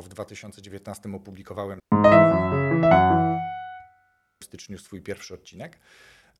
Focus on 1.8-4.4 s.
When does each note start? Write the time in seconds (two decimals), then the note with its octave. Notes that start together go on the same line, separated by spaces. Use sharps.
1.92 G#2
2.04 D#5
2.12 E3 E5
2.31 F#2
2.52 C#3
2.71 E3
2.83 E5
2.91 F#2 F#5
3.10 E3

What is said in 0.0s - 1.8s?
w 2019 opublikowałem